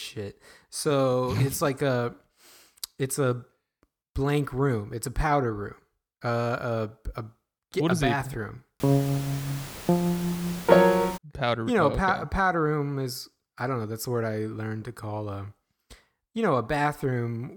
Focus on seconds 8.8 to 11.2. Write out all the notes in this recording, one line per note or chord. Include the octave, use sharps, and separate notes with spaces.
C#3
F3
F3 F#3 A#4 C#5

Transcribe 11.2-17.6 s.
powder. Room. You know, oh, okay. a powder room is I don't know. That's the word I learned to call a, you know, a bathroom